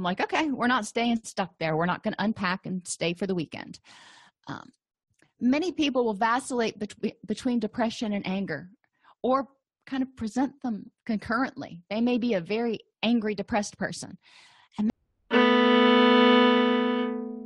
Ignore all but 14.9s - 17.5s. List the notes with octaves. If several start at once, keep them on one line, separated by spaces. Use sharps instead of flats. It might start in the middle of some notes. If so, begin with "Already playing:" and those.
A3 B3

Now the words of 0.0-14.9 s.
like okay we're not staying stuck there. We're not going to unpack and stay for the weekend. Um, many people will vacillate bet- between depression and anger or kind of present them concurrently. They may be a very angry depressed person and